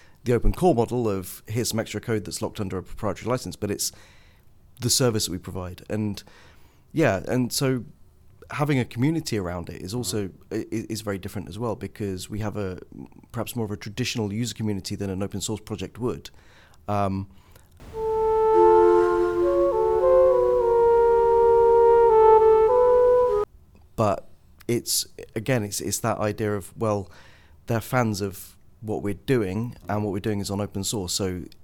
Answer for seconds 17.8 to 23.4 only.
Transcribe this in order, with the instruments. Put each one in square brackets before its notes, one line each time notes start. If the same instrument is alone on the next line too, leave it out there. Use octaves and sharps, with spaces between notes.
[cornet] A4
[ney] F4
[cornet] C#5
[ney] F#4 [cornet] A4
[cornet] C5
B4
A#4
[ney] G4
[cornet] A4
A4
B4
[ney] G#4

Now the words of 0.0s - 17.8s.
the open core model of here's some extra code that's locked under a proprietary license, but it's the service that we provide. And yeah, and so having a community around it is also is very different as well because we have a perhaps more of a traditional user community than an open source project would. Um,